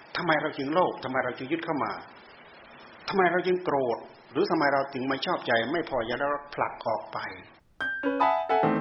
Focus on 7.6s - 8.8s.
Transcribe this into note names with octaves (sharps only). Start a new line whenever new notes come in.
G6
C#4 B4
E5 F#5 G#5 A5 B5 D#6
A4 E5 F#5 G#5
E2 D#3 A3 C4